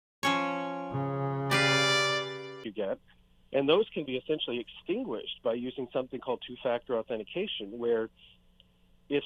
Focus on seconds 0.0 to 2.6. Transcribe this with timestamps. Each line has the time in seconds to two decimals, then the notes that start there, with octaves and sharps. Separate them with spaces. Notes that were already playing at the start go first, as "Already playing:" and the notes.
0.23 F3 C#4 C#5
0.92 C#3
1.51 G4 B4 D5 F5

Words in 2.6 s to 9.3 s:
you get. And those can be essentially extinguished by using something called two factor authentication, where if